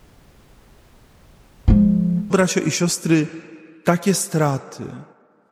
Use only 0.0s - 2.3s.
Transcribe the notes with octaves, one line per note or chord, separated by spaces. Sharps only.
F3 G#3